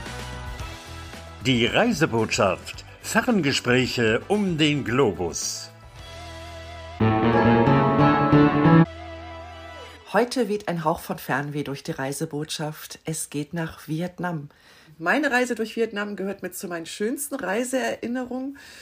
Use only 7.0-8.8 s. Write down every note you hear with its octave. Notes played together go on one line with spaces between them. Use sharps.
A2 A3
A#2
C#4 E4 A4
A#2
C#3 A3
D3 C#4 E4 A4
D3 A3
E3 C#4 E4 A4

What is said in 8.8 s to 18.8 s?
Heute weht ein Hauch von Fernweh durch die Reisebotschaft. Es geht nach Vietnam. Meine Reise durch Vietnam gehört mit zu meinen schönsten Reiseerinnerungen,